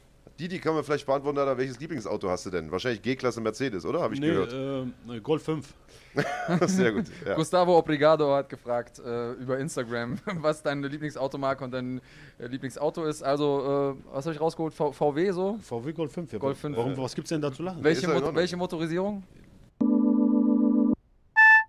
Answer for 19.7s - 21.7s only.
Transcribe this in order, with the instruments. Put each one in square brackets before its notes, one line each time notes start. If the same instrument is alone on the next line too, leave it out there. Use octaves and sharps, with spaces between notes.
[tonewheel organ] A3 B3 D4
[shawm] A5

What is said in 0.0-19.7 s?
Die, die können wir vielleicht beantworten, Alter. Welches Lieblingsauto hast du denn? Wahrscheinlich G-Klasse Mercedes, oder? Habe ich nee, gehört. äh, Golf 5. Sehr gut. Ja. Gustavo Obrigado hat gefragt äh, über Instagram, was deine Lieblingsautomarke und dein äh, Lieblingsauto ist. Also, äh, was habe ich rausgeholt? V VW so? VW Golf 5. Ja, Golf 5. Warum, was gibt es denn da zu lachen? Welche, Mot welche Motorisierung?